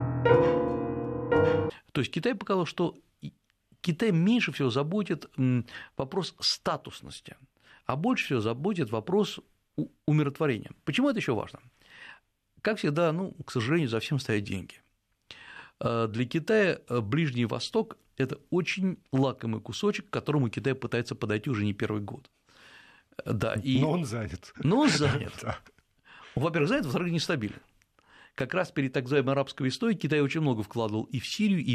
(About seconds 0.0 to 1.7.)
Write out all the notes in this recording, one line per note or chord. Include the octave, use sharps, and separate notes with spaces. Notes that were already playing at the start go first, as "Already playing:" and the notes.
Already playing: E1 E2 C#3
A#4
E1 D#2 C#3 F3 A#3 B4
G#1 G2 E3 A#4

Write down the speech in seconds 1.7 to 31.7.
То есть Китай показал, что Китай меньше всего заботит вопрос статусности, а больше всего заботит вопрос умиротворения. Почему это еще важно? Как всегда, ну, к сожалению, за всем стоят деньги. А, для Китая а, Ближний Восток– это очень лакомый кусочек, к которому Китай пытается подойти уже не первый год. Да, и... Но он занят. Но он занят. Во-первых, занят, во-вторых, нестабилен как раз перед так называемой арабской весной Китай очень много вкладывал и в Сирию, и